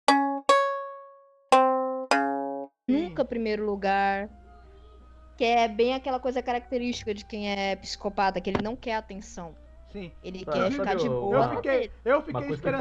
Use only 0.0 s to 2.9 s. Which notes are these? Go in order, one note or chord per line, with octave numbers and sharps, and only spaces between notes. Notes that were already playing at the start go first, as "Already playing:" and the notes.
C#4
C#5
C4
C#3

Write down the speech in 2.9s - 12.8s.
nunca primeiro lugar. Que é bem aquela coisa característica de quem é psicopata, que ele não quer atenção. Sim. Ele Ah, quer ficar de boa. Eu Uma- fiquei, eu Uma fiquei coisa que esperando.